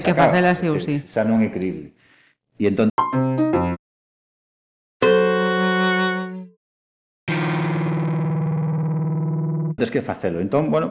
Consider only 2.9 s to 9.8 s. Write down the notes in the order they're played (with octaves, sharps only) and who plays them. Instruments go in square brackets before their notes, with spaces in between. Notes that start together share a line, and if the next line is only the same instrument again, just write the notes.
[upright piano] C6
C3
D#4
F2
[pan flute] F#3 [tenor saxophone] F#4 [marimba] A4 [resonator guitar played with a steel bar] C5
[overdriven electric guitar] D#3 F3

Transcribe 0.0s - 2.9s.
que facelas sí ou sí. Xa non é creíble. E entón